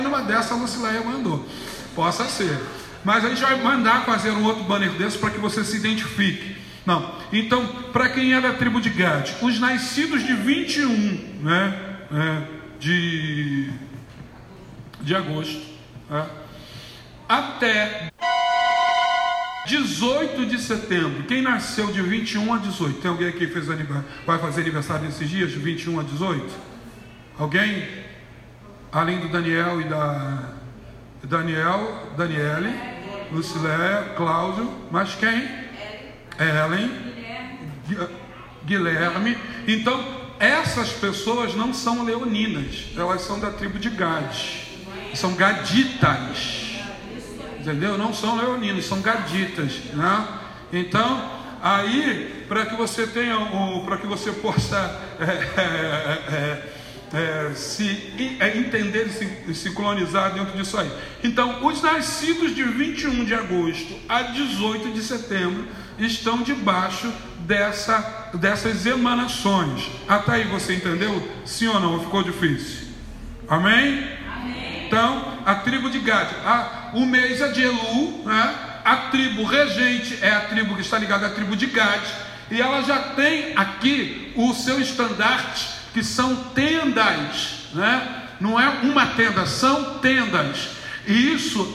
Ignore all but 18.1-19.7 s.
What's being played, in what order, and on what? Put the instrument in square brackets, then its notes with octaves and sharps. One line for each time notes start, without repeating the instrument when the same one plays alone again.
[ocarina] F5 [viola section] F#5 B5 C6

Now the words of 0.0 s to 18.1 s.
e numa dessa a Lucileia mandou. Possa ser. Mas a gente vai mandar fazer um outro banner desse para que você se identifique. Não. Então, para quem é da tribo de Gad, os nascidos de 21 né, é, de, de agosto é, até